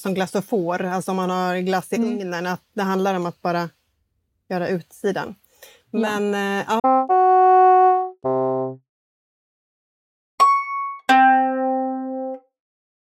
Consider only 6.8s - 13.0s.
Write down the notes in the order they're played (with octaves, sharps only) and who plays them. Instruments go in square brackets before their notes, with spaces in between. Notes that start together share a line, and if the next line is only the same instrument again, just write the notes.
[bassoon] C4
F#4
C3
[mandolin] C#6
C4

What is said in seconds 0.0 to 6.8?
som glass och får, alltså om man har glass i mm. ugnen, att det handlar om att bara göra utsidan. Men ja. eh,